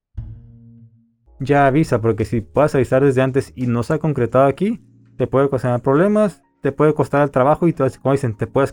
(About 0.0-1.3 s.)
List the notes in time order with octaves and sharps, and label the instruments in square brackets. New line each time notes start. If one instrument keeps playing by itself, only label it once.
[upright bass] A#2